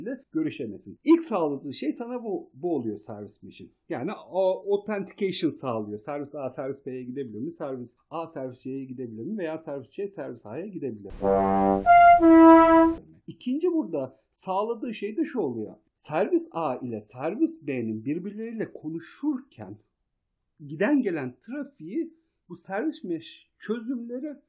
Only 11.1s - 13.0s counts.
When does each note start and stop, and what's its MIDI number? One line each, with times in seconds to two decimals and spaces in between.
11.23 11.75 43
11.87 12.14 77
12.21 12.88 64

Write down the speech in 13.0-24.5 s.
mi? İkinci burada sağladığı şey de şu oluyor. Servis A ile servis B'nin birbirleriyle konuşurken giden gelen trafiği bu servis mesh çözümleri